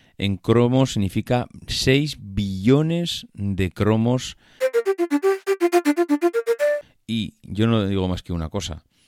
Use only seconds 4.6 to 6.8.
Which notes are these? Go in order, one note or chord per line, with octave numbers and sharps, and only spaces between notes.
C5
A#4
G4
F4
D4
G4
G4
F4
F4
D4
F4
D4
F4
A#4
A#4
D5